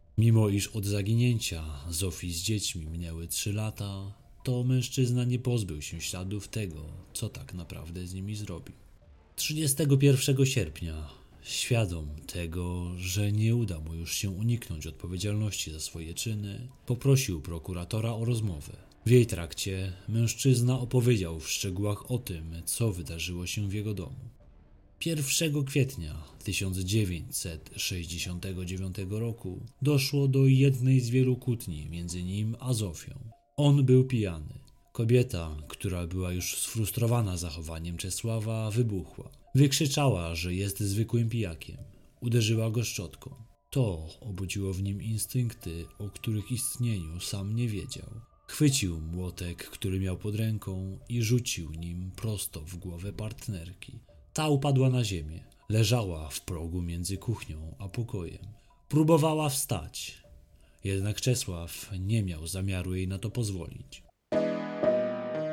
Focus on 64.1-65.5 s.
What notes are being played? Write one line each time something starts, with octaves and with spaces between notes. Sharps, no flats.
E3 G#3 B3 D4 D#5
A#2 G3 B3 D#5
D#3